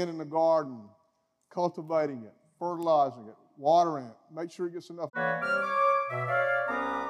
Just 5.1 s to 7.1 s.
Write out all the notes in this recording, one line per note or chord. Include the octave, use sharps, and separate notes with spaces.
D3 E3 A#3 F#4 B4 C#5
C3 G3 C#5 D6 F6
C#5 D6
B2 E5
C#5 D5 F5
C2 B3 C#4 B4 A#5 D6